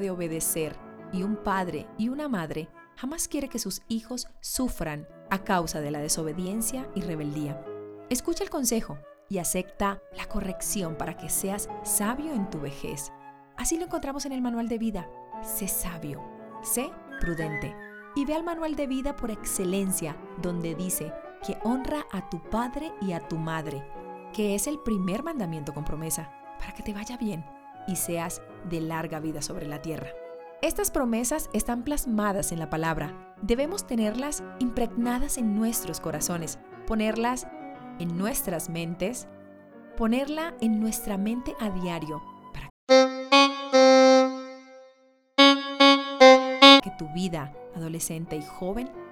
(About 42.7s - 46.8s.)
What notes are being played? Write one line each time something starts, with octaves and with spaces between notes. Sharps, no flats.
C4
C#4
C4
C#4
C#4
C4
C#4